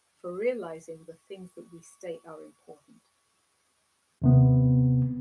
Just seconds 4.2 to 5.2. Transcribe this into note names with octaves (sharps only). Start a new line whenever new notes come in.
D#2 C3 B3